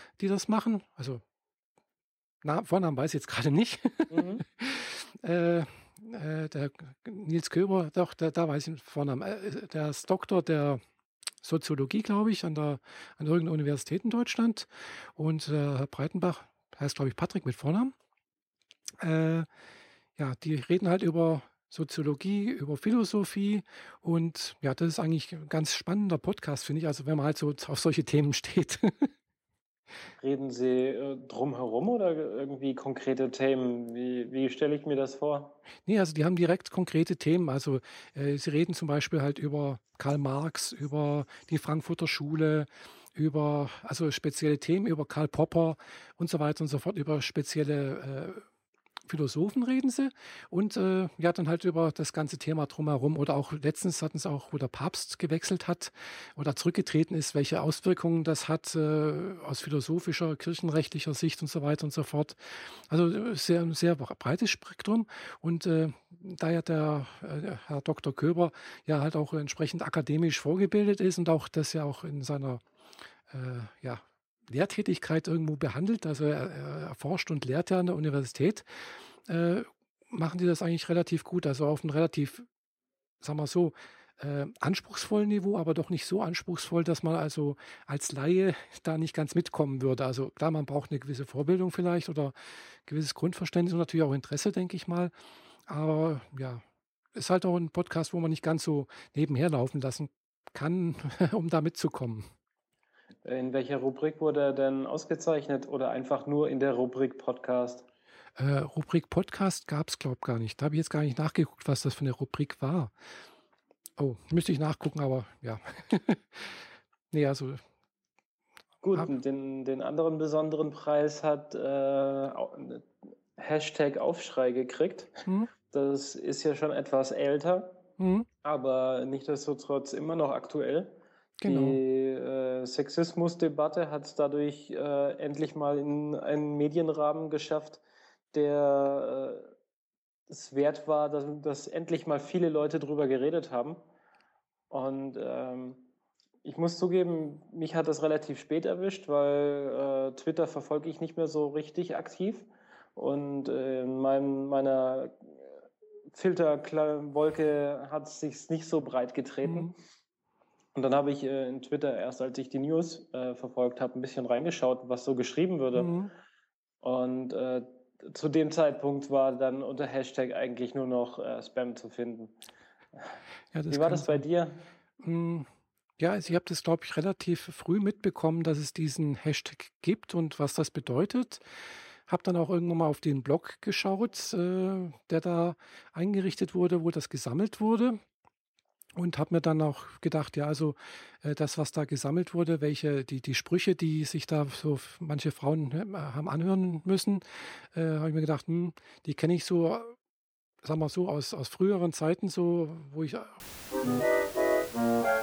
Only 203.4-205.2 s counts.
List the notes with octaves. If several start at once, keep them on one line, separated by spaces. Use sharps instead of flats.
C4 C#4 D#4 G4
E2 G2 A#2 D3 B3
D4 D#4 F4 G4 B4 D#5
C#4 E4 F#4 G#4 B4 D#5
A#2 A#3
A3 C#5 F5 G5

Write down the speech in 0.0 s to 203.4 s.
die das machen. Also, na, Vornamen weiß ich jetzt gerade nicht. Mhm. äh, äh, der Nils Köber, doch, da, da weiß ich den Vornamen. Äh, der ist Doktor der Soziologie, glaube ich, an der an irgendeiner Universität in Deutschland. Und äh, Herr Breitenbach, heißt glaube ich Patrick mit Vornamen. Äh, ja, die reden halt über Soziologie, über Philosophie und ja, das ist eigentlich ein ganz spannender Podcast, finde ich. Also wenn man halt so auf solche Themen steht. Reden Sie äh, drumherum oder irgendwie konkrete Themen? Wie, wie stelle ich mir das vor? Nee, also die haben direkt konkrete Themen. Also äh, sie reden zum Beispiel halt über Karl Marx, über die Frankfurter Schule, über also spezielle Themen, über Karl Popper und so weiter und so fort, über spezielle äh, Philosophen reden sie und äh, ja, dann halt über das ganze Thema drumherum oder auch letztens hatten sie auch, wo der Papst gewechselt hat oder zurückgetreten ist, welche Auswirkungen das hat äh, aus philosophischer, kirchenrechtlicher Sicht und so weiter und so fort. Also sehr, sehr breites Spektrum und äh, da ja der äh, Herr Dr. Köber ja halt auch entsprechend akademisch vorgebildet ist und auch das ja auch in seiner äh, ja, Lehrtätigkeit irgendwo behandelt, also er, er forscht und lehrt ja an der Universität, äh, machen die das eigentlich relativ gut, also auf einem relativ, sagen wir so, äh, anspruchsvollen Niveau, aber doch nicht so anspruchsvoll, dass man also als Laie da nicht ganz mitkommen würde. Also klar, man braucht eine gewisse Vorbildung vielleicht oder gewisses Grundverständnis und natürlich auch Interesse, denke ich mal. Aber ja, ist halt auch ein Podcast, wo man nicht ganz so nebenher laufen lassen kann, um da mitzukommen. In welcher Rubrik wurde er denn ausgezeichnet oder einfach nur in der Rubrik Podcast? Äh, Rubrik Podcast gab es, glaube ich, gar nicht. Da habe ich jetzt gar nicht nachgeguckt, was das für eine Rubrik war. Oh, müsste ich nachgucken, aber ja. nee, also. Gut, den, den anderen besonderen Preis hat äh, Hashtag Aufschrei gekriegt. Hm? Das ist ja schon etwas älter, hm? aber nichtsdestotrotz immer noch aktuell. Genau. Die äh, Sexismusdebatte hat es dadurch äh, endlich mal in einen Medienrahmen geschafft, der äh, es wert war, dass, dass endlich mal viele Leute drüber geredet haben. Und ähm, ich muss zugeben, mich hat das relativ spät erwischt, weil äh, Twitter verfolge ich nicht mehr so richtig aktiv. Und äh, in meinem, meiner Filterwolke hat es sich nicht so breit getreten. Mhm. Und dann habe ich äh, in Twitter erst, als ich die News äh, verfolgt habe, ein bisschen reingeschaut, was so geschrieben würde. Mhm. Und äh, zu dem Zeitpunkt war dann unter Hashtag eigentlich nur noch äh, Spam zu finden. Ja, Wie war das bei dir? Hm, ja, also ich habe das, glaube ich, relativ früh mitbekommen, dass es diesen Hashtag gibt und was das bedeutet. Hab dann auch irgendwann mal auf den Blog geschaut, äh, der da eingerichtet wurde, wo das gesammelt wurde und habe mir dann auch gedacht, ja, also äh, das, was da gesammelt wurde, welche die die Sprüche, die sich da so manche Frauen äh, haben anhören müssen, äh, habe ich mir gedacht, hm, die kenne ich so sagen wir so, aus, aus früheren Zeiten so, wo ich